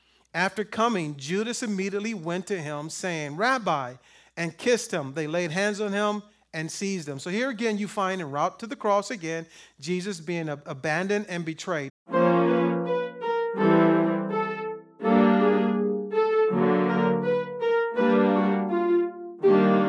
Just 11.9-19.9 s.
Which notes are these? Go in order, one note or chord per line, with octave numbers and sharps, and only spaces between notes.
F3 A#3 C#4 C5
B4
B4
A#4
E3 G3 C4 A4
A4
G3 A#3 D4 A4
G#4
A4
D3 F#3 A#3
A#4
B4
A#4
G3 A#3 D4 B4
F#4
F4
D#3 G3 A#3 D4 G4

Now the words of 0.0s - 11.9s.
After coming, Judas immediately went to him, saying, Rabbi, and kissed him. They laid hands on him and seized him. So here again, you find en route to the cross again, Jesus being abandoned and betrayed.